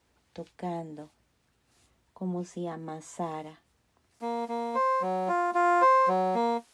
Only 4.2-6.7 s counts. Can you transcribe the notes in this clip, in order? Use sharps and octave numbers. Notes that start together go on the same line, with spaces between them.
A#3
A#3
C5
F#3
F4
F4
C5
F#3
A#3